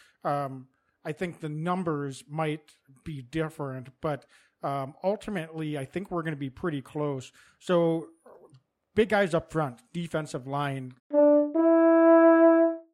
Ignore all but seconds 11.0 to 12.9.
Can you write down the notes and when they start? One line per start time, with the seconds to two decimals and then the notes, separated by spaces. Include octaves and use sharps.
11.13 D4
11.56 E4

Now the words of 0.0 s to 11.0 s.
um, I think the numbers might be different, but um, ultimately, I think we're going to be pretty close. So, big guys up front, defensive line.